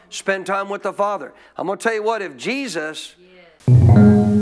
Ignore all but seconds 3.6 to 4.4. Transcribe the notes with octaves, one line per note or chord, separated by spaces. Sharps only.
B2
F#2
A#2
G#2
G#3